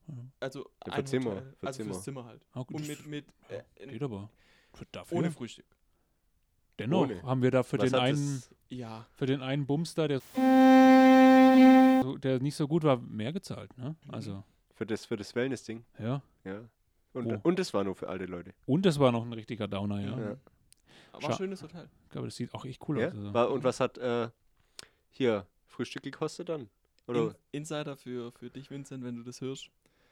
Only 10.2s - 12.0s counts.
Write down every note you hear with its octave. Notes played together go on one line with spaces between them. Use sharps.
C4
C4